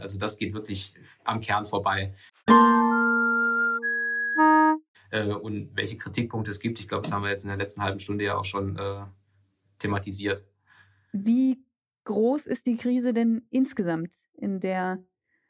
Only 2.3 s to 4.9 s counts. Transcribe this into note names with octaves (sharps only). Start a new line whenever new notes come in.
A#3 A#4 A5 C6 G6
F6
G#6
D#4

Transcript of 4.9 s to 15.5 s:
Äh, und welche Kritikpunkte es gibt, ich glaube, das haben wir jetzt in der letzten halben Stunde ja auch schon äh, thematisiert. Wie groß ist die Krise denn insgesamt, in der